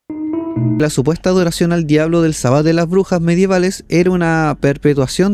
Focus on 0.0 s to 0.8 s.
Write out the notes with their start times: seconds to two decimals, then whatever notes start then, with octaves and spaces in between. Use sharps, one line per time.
0.10 D#4
0.33 E4
0.56 B2 A3 D#4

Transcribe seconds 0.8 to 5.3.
la supuesta adoración al diablo del sabbat de las brujas medievales era una perpetuación